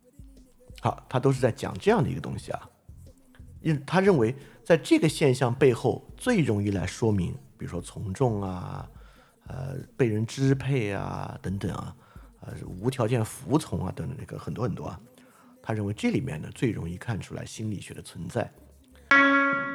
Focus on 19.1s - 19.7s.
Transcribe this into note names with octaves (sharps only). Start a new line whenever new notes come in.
C#4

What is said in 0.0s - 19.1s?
好，他都是在讲这样的一个东西啊。因他认为，在这个现象背后最容易来说明，比如说从众啊，呃，被人支配啊，等等啊，呃，无条件服从啊，等等，这个很多很多啊。他认为这里面呢最容易看出来心理学的存在，